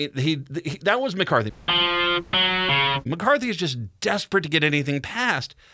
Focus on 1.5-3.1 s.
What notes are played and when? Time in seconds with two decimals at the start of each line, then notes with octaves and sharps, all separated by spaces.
1.69 F3
2.34 F#3
2.70 C#3